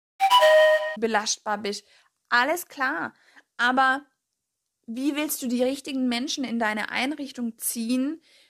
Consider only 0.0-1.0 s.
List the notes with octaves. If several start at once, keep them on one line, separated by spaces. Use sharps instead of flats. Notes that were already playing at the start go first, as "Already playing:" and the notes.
G5
B5
D#5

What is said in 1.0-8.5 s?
belastbar bist. Alles klar. Aber wie willst du die richtigen Menschen in deine Einrichtung ziehen,